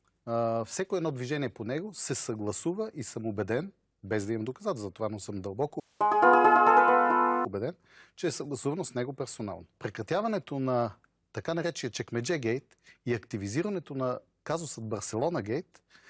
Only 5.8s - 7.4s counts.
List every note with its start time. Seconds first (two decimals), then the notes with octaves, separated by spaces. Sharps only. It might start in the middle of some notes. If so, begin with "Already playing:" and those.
6.01 G#3
6.11 G#4
6.22 B3 F4
6.33 G#4
6.44 G#3 G#4
6.56 F4
6.66 G#3 A4
6.77 B4
6.88 B3
7.10 F4